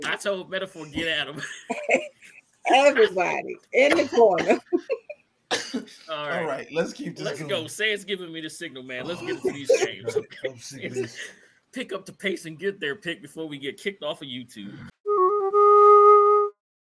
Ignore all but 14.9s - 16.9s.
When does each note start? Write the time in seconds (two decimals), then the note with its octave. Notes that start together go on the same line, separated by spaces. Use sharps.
15.06 G#4
15.17 F#4
15.29 G#4
15.40 G4
15.52 G#4